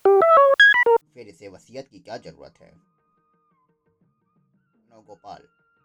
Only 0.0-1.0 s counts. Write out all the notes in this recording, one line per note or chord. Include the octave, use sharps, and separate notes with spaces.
G4
E5
C#5
G#6
B5
A#4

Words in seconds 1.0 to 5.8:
फिर इसे वसीयत की क्या ज़रूरत है? गोपाल